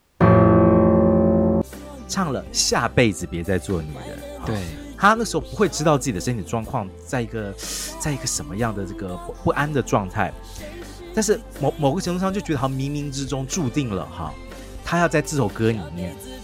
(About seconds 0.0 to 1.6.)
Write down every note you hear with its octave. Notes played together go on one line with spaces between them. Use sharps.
A1 F2